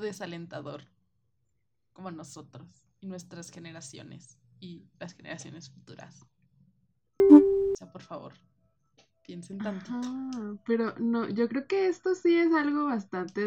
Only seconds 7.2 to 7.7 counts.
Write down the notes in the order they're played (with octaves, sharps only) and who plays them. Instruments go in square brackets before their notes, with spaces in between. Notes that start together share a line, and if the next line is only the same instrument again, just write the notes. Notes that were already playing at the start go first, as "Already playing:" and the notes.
Already playing: [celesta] G4
[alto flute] D4